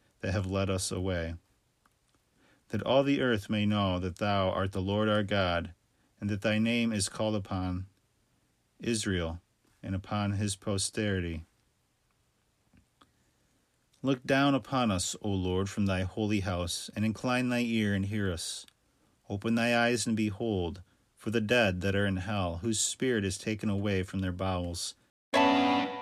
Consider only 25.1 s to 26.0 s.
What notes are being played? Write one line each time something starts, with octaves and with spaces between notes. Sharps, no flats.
B3 C#4 D4 B4 C#5 E5 A5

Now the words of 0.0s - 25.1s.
that have led us away. That all the earth may know that thou art the Lord our God, and that thy name is called upon Israel and upon his posterity. Look down upon us, O Lord, from thy holy house, and incline thy ear and hear us. Open thy eyes and behold for the dead that are in hell, whose spirit is taken away from their bowels,